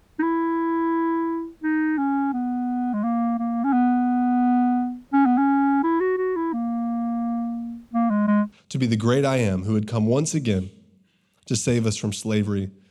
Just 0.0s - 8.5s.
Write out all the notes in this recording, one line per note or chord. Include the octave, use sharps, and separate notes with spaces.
D#4
E4
D#4
C#4
B3
G#3
A#3
A#3
C#4
B3
C#4
B3
C#4
E4
F#4
F#4
E4
A#3
A#3
G#3
G#3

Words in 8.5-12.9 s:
to be the great I am who had come once again to save us from slavery